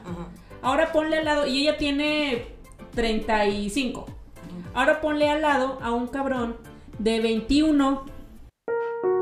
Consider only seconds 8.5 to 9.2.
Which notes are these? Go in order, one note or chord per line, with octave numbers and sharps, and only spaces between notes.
A#4
F#4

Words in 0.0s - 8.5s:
Ujú. Ahora ponle al lado, y ella tiene 35. Ahora ponle al lado a un cabrón de 21